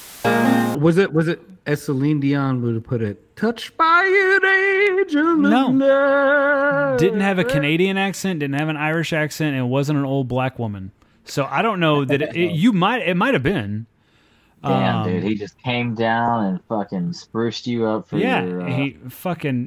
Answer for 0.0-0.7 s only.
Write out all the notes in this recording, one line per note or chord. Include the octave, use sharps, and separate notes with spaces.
A#2 F3 G#3 A#3
C4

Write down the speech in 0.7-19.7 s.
Was it was it as Celine Dion would have put it? Touched by an angel. No. no. didn't have a canadian accent didn't have an irish accent and wasn't an old black woman so i don't know that it, it- you might it might have been Damn, Um, dude. He just came down and fucking spruced you up for yeah your uh, he fucking